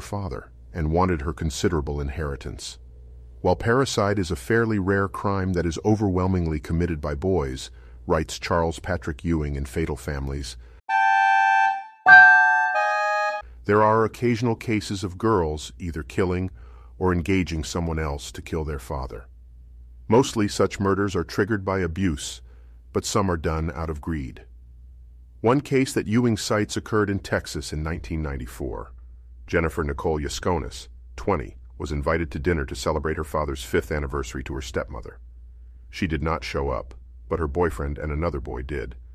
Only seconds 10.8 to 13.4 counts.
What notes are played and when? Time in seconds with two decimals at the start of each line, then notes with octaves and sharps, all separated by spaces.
10.89 G5 A5
12.06 F#5 A5 D6 G6
12.75 D#5 G#5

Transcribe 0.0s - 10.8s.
father and wanted her considerable inheritance. While parricide is a fairly rare crime that is overwhelmingly committed by boys, writes Charles Patrick Ewing in Fatal Families,